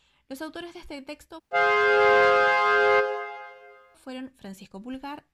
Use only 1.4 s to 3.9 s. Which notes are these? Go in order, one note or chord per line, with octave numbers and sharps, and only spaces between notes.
G#4 C5 F5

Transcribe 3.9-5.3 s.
fueron Francisco Pulgar,